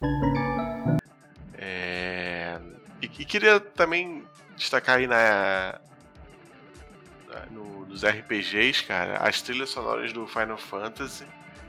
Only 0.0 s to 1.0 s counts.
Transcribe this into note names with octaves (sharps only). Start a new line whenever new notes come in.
A#1 C#3 D4 B4 A5 G#6
G#1 A#3 C#4 B4 A#5 B5
G#5 D6 A6 C#7 D7
A#3 E5
B2 D#3 F3 B3 D4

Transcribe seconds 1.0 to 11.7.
É, E, e queria também destacar aí na- no- nos RPGs, cara, as trilhas sonoras do Final Fantasy,